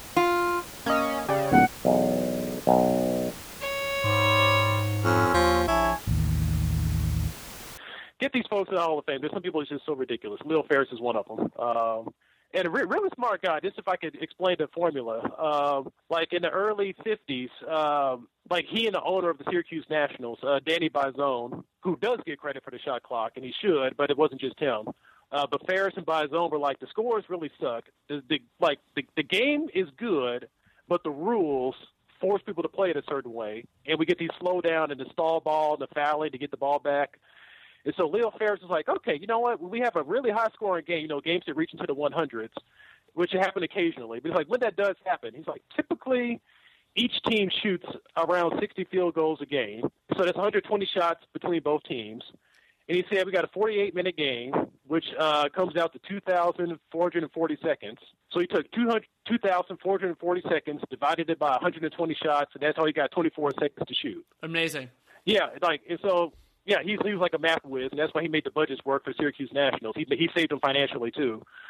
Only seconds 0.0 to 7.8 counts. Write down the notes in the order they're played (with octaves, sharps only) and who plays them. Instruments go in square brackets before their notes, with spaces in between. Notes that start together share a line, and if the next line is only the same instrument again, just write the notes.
[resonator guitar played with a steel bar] F4
[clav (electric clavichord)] A#3 D#5 [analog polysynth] C#4
[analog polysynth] C#3 [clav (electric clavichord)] G4 D5
[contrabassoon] D1 [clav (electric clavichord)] A#2 [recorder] F#5
[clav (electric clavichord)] B1 E2
B1
[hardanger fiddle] C#5
[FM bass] G#2 [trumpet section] G3 C5 D5
[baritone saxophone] F2 [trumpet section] C4 C#4
[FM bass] D#2 [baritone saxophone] F3
[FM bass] A#1 [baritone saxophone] E4 [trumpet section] C#5 G#5 A5
[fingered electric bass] A1 D#2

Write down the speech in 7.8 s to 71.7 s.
get these folks in the Hall of Fame. There's some people who's just so ridiculous. Leo Ferris is one of them. Um, and a re- really smart guy. Just if I could explain the formula, um, like in the early '50s, um, like he and the owner of the Syracuse Nationals, uh, Danny Biasone, who does get credit for the shot clock, and he should, but it wasn't just him. Uh, but Ferris and Biasone were like, the scores really suck. The, the like the, the game is good, but the rules force people to play it a certain way, and we get these slow down and the stall ball and the fouling to get the ball back. And so Leo Ferris was like, okay, you know what? We have a really high scoring game, you know, games that reach into the 100s, which happen occasionally. But he's like, when that does happen, he's like, typically each team shoots around 60 field goals a game. So that's 120 shots between both teams. And he said we got a 48 minute game, which uh, comes out to 2,440 seconds. So he took 2,440 seconds, divided it by 120 shots, and that's how he got 24 seconds to shoot. Amazing. Yeah, like and so. Yeah, he's he was like a math whiz, and that's why he made the budgets work for Syracuse Nationals. He he saved them financially too.